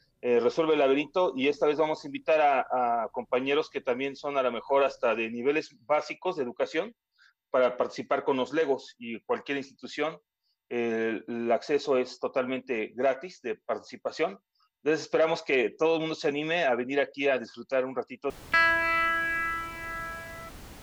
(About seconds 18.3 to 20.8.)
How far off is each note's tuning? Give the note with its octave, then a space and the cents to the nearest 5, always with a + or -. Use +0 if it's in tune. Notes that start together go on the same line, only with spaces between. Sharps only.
E4 +10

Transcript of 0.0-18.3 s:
eh, resuelve el laberinto y esta vez vamos a invitar a, a, compañeros que también son a lo mejor hasta de niveles básicos de educación para participar con los Legos y cualquier institución. el, el acceso es totalmente gratis de participación entonces esperamos que todo el mundo se anime a venir aquí a disfrutar un ratito